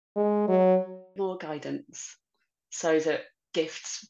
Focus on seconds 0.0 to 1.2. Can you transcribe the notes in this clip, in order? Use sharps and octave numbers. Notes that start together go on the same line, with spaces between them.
G#3
F#3